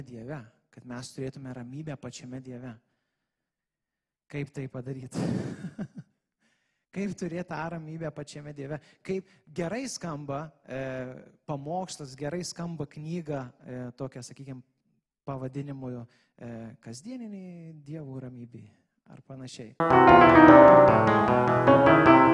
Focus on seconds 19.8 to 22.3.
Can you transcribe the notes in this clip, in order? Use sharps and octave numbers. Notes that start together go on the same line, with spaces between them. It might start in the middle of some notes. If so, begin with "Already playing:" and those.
Already playing: E3
C3 F#4
E2 F4
E4
E3
D#4
C3 D4
F#3
A2
G#3
B2
E3
C#3 C#4
D#3 E4
C3 E4